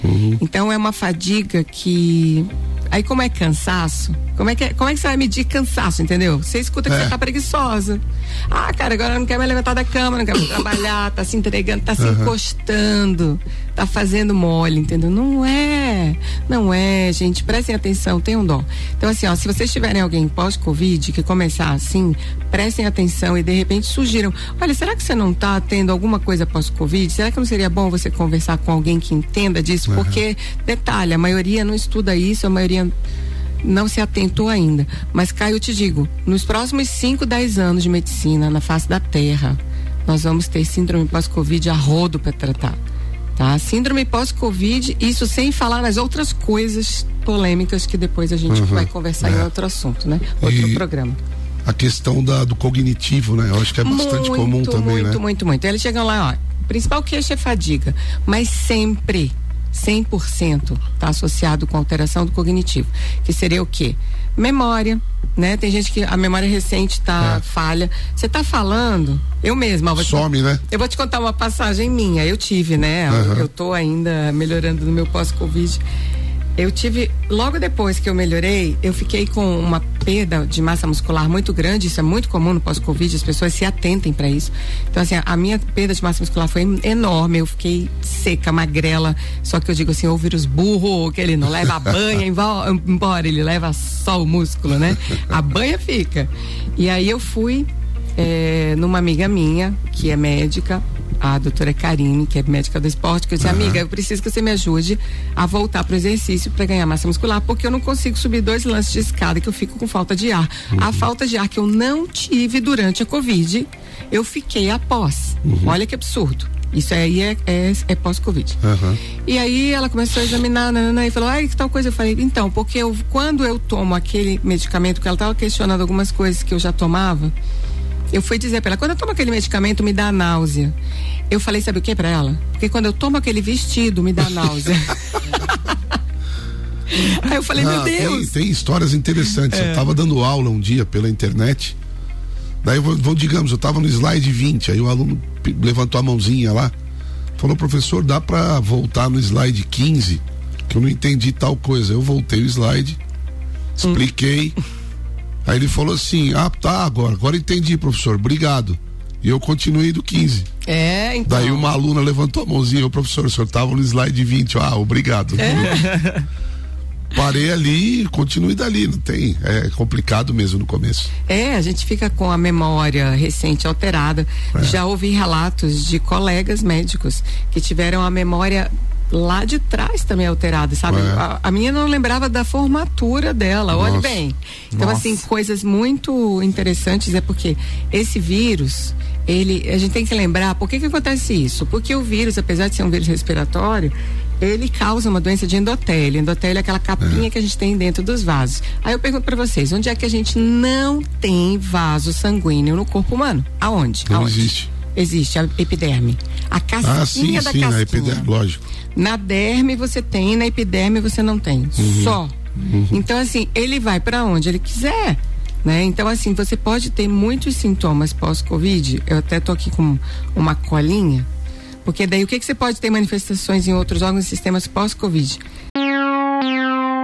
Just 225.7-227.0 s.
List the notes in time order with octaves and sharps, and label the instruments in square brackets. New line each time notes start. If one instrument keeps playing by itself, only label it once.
[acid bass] C#4
C4